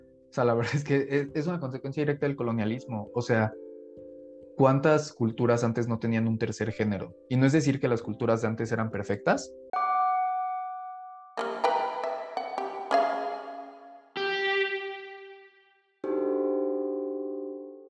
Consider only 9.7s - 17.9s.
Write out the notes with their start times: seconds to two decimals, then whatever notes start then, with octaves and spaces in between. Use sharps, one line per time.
9.73 F#5 D6
11.37 G3 G#3 A#3
11.64 B4 G5 A#5
12.04 E5
12.37 F#5
12.58 G4
12.91 C#4 G#4 F5
14.17 G4
16.04 D4 D#4 F#4 G4 A4 C5